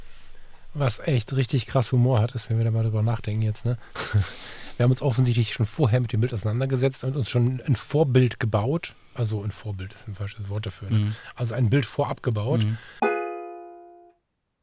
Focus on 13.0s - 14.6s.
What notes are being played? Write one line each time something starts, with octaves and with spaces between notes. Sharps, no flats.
F4 G#4 B4 G#5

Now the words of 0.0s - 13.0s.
Was echt richtig krass Humor hat, ist, wenn wir da mal drüber nachdenken jetzt, ne? Wir haben uns offensichtlich schon vorher mit dem Bild auseinandergesetzt und uns schon ein Vorbild gebaut. Also ein Vorbild ist ein falsches Wort dafür. Ne? Mhm. Also ein Bild vorab gebaut, mhm.